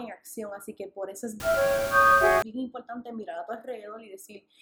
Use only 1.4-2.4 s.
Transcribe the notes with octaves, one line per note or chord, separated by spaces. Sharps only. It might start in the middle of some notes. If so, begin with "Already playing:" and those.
E5 G5 F6
C#5 G5
C#5 C#6 D#6 G6
F#4 G#4 E5 G5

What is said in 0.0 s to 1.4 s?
en acción. Así que por eso es